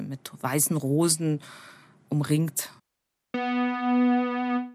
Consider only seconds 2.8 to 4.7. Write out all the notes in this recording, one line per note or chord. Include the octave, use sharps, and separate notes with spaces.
B3